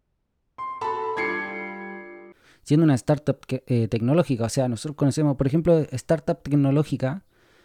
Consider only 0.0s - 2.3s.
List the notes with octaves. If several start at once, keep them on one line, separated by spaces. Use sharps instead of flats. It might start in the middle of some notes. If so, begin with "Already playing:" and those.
C6
F#4 A4 A5 B5
G3 D4 F4 G#6 C7 C#7